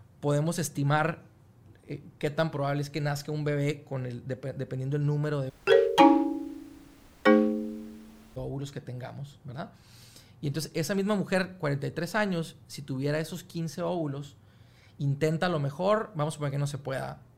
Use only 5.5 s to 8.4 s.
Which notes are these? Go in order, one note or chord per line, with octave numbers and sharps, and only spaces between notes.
G4 A4 A#4 C#5
C#4 D#4 E4 C#5 G#5 A#5
A3 D#4 G#4 C5